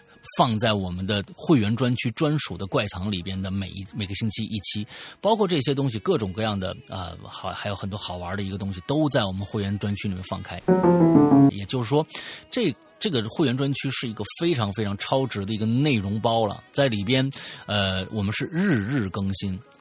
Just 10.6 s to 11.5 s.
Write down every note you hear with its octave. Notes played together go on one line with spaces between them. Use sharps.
F#3
F3
E3
D3
C#3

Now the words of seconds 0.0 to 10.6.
放在我们的会员专区专属的怪藏里边的每一每个星期一期，包括这些东西，各种各样的啊，好还有很多好玩的一个东西，都在我们会员专区里面放开。